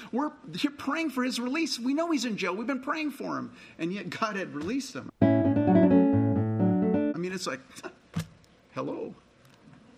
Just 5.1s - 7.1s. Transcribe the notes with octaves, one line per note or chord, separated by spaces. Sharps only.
A2 C#4 E4
A2 C#4
D4
F#3 F#4
E4
D4
A3 C#4
A2
A2
F#3 D4
A3
D4